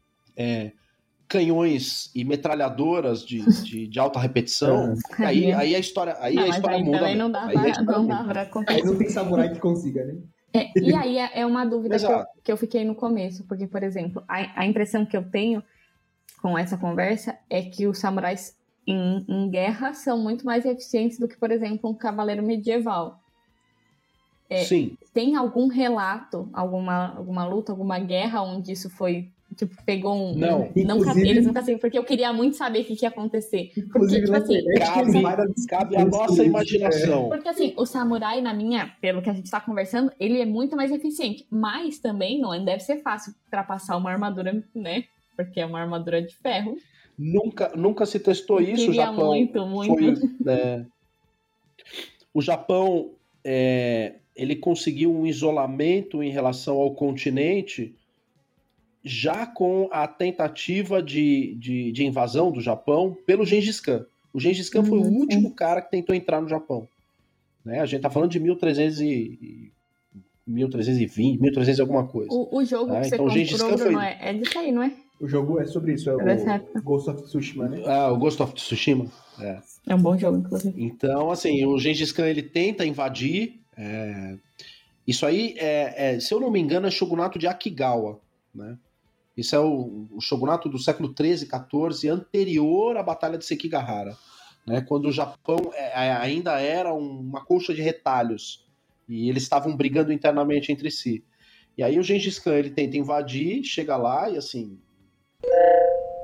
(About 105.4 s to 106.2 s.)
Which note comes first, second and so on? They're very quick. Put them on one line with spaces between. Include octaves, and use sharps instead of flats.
B4 C5 F5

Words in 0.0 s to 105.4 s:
é, canhões e metralhadoras de, de, de alta repetição. É. Aí, aí a história, aí não, a história aí muda. Também não dá, pra, não dá pra Aí não tem samurai que consiga, né? É, e aí é, é uma dúvida que eu, que eu, fiquei no começo, porque, por exemplo, a, a impressão que eu tenho com essa conversa é que os samurais em, em guerra são muito mais eficientes do que, por exemplo, um cavaleiro medieval. É, Sim. Tem algum relato, alguma, alguma luta, alguma guerra onde isso foi tipo, pegou um. Não, não eles nunca sei, porque eu queria muito saber o que, que ia acontecer. Porque, tipo assim, cabe, cabe a nossa imaginação. Porque assim, o samurai, na minha, pelo que a gente tá conversando, ele é muito mais eficiente. Mas também não deve ser fácil ultrapassar uma armadura, né? Porque é uma armadura de ferro. Nunca, nunca se testou eu isso. O Japão muito, muito. Foi, é, o Japão é, ele conseguiu um isolamento em relação ao continente já com a tentativa de, de, de invasão do Japão pelo Gengis Khan. O Gengis Khan foi o uhum. último cara que tentou entrar no Japão. Né? A gente tá falando de 1300 e, 1320, 1300 e alguma coisa. O, o jogo né? que então, você comprou, foi... é, é disso aí, não é? O jogo é sobre isso, é o Ghost of Tsushima, né? Ah, o Ghost of Tsushima. É. é um bom jogo, inclusive. Então, assim, o Gengis Khan ele tenta invadir. É... Isso aí, é, é, se eu não me engano, é shogunato de Akigawa, né? Isso é o, o shogunato do século 13, 14, anterior à Batalha de Sekigahara, né? Quando o Japão é, é, ainda era uma colcha de retalhos e eles estavam brigando internamente entre si. E aí o Gengis Khan ele tenta invadir, chega lá e assim